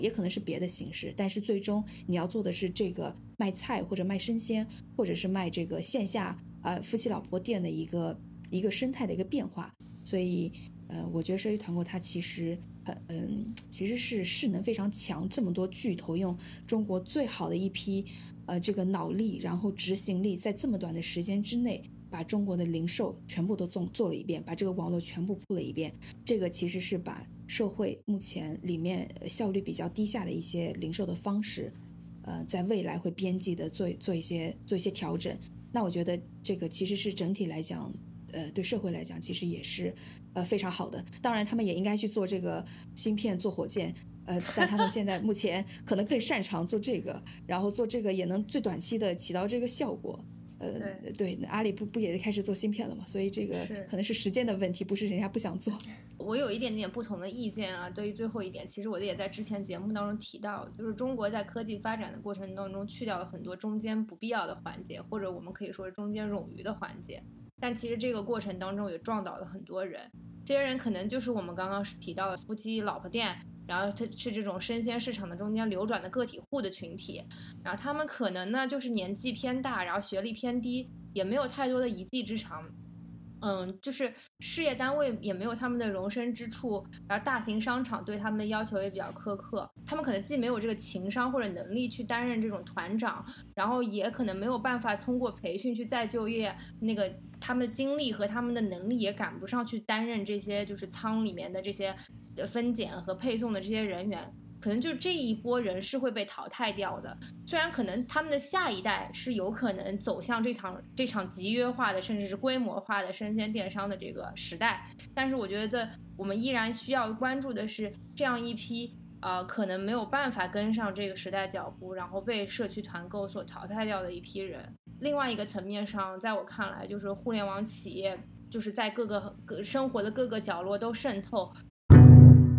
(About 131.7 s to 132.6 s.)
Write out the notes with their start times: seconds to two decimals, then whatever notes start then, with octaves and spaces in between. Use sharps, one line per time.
131.90 F#2 B2 D3 B3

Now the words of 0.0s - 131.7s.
也可能是别的形式，但是最终你要做的是这个卖菜或者卖生鲜，或者是卖这个线下呃夫妻老婆店的一个一个生态的一个变化。所以，呃，我觉得社区团购它其实嗯，其实是势能非常强。这么多巨头用中国最好的一批呃这个脑力，然后执行力，在这么短的时间之内。把中国的零售全部都做做了一遍，把这个网络全部铺了一遍。这个其实是把社会目前里面效率比较低下的一些零售的方式，呃，在未来会边际的做做一些做一些调整。那我觉得这个其实是整体来讲，呃，对社会来讲其实也是呃非常好的。当然，他们也应该去做这个芯片、做火箭，呃，但他们现在目前 可能更擅长做这个，然后做这个也能最短期的起到这个效果。呃，对，那阿里不不也开始做芯片了嘛？所以这个可能是时间的问题，不是人家不想做。我有一点点不同的意见啊。对于最后一点，其实我也在之前节目当中提到，就是中国在科技发展的过程当中，去掉了很多中间不必要的环节，或者我们可以说是中间冗余的环节。但其实这个过程当中也撞倒了很多人，这些人可能就是我们刚刚提到的夫妻老婆店。然后他是这种生鲜市场的中间流转的个体户的群体，然后他们可能呢就是年纪偏大，然后学历偏低，也没有太多的一技之长，嗯，就是事业单位也没有他们的容身之处，而大型商场对他们的要求也比较苛刻，他们可能既没有这个情商或者能力去担任这种团长，然后也可能没有办法通过培训去再就业，那个他们的精力和他们的能力也赶不上去担任这些就是仓里面的这些分拣和配送的这些人员。可能就这一波人是会被淘汰掉的，虽然可能他们的下一代是有可能走向这场这场集约化的，甚至是规模化的生鲜电商的这个时代，但是我觉得我们依然需要关注的是这样一批呃可能没有办法跟上这个时代脚步，然后被社区团购所淘汰掉的一批人。另外一个层面上，在我看来，就是互联网企业就是在各个各生活的各个角落都渗透。